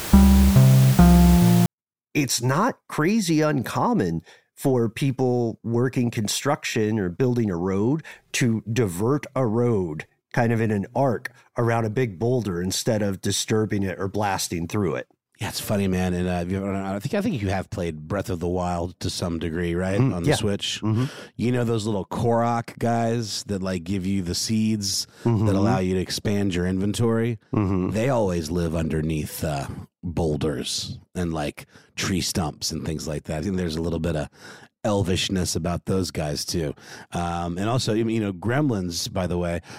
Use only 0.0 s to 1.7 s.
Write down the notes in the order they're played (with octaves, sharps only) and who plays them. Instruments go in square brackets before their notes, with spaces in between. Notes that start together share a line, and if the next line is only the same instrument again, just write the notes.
[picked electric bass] C#2 G3
C3
C2 F3
A#2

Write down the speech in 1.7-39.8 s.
it's not crazy uncommon for people working construction or building a road to divert a road kind of in an arc around a big boulder instead of disturbing it or blasting through it. Yeah, it's funny, man. And uh, I think I think you have played Breath of the Wild to some degree, right, mm, on the yeah. Switch. Mm-hmm. You know those little Korok guys that like give you the seeds mm-hmm. that allow you to expand your inventory. Mm-hmm. They always live underneath uh, boulders and like tree stumps and things like that. I think there's a little bit of elvishness about those guys too. Um, and also, you know, Gremlins, by the way,